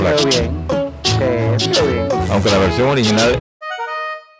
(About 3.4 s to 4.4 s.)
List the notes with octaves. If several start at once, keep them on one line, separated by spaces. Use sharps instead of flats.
D#5
F#5
A#4
D#5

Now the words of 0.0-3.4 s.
Flack. quedó bien. Sí, quedó bien. Aunque la versión original